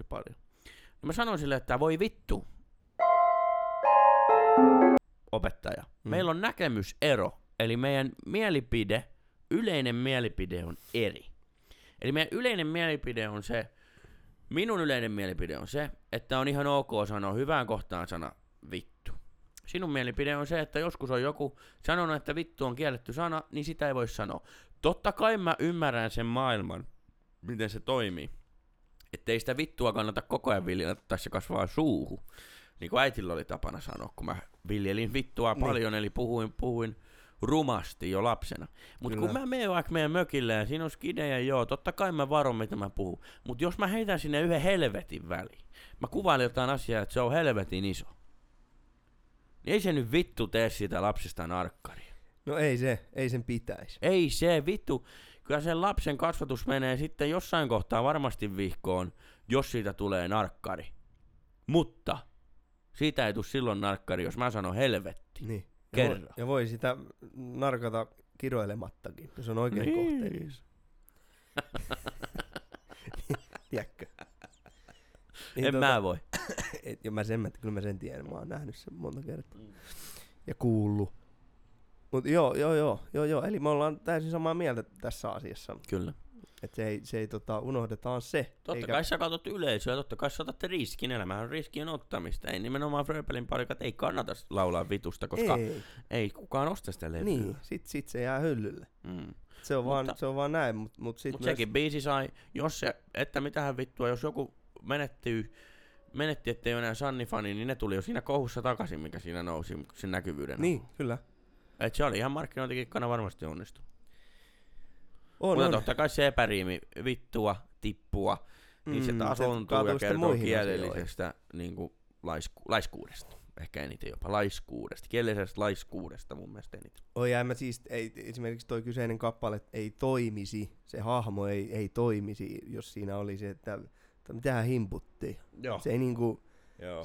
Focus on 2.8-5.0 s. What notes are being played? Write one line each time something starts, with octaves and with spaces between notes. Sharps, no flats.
E5 F5 C6
C#5 D5 G#5 A#5 C6
A4 F5 A5
C4 G#4
F4 F#4 C#5 F#5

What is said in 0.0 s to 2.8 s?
paljon. No mä sanoin sille, että voi vittu,